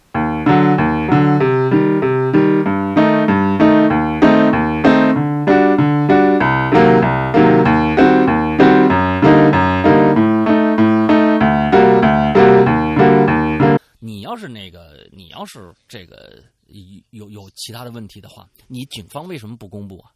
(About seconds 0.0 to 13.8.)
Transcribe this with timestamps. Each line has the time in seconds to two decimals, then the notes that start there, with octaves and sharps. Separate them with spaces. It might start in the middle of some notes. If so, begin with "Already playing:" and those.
0.14 D#2
0.46 D3 F#3
0.78 D#2
1.08 D3 F#3
1.40 C3
1.71 D#3 G3
2.02 C3
2.33 D#3 G3
2.66 G2
2.96 D#3 A3 D#4
3.28 G2
3.59 D#3 A3 D#4
3.90 D#2
4.22 D#3 A3 C4 D#4
4.53 D#2
4.84 D#3 A3 C4 D#4
5.16 D3
5.47 G3 D4 F#4
5.78 D3
6.09 G3 D4 F#4
6.40 C2
6.72 C3 D#3 F#3 A#3
7.02 C2
7.34 C3 D#3 F#3 A#3
7.65 D#2
7.97 D#3 G3 C4 F#4
8.27 D#2
8.59 D#3 G3 C4 F#4
8.90 F#2
9.22 D3 G3 A#3 D#4
9.53 F#2
9.84 D3 G3 A#3 D#4
10.16 A2
10.46 A3 D#4
10.78 A2
11.09 A3 D#4
11.40 D2
11.72 C3 G3 A#3 F#4
12.02 D2
12.35 C3 G3 A#3 F#4
12.66 D#2
12.96 D3 G3 A#3 F#4
13.28 D#2
13.60 D3 G3 A#3